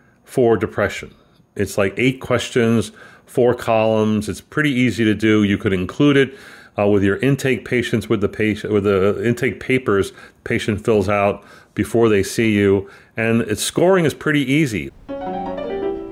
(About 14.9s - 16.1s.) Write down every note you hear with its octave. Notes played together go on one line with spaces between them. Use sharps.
C#4
F#5
F#3
G5
C#4 A#5
D5
A#3
G4
E4 G4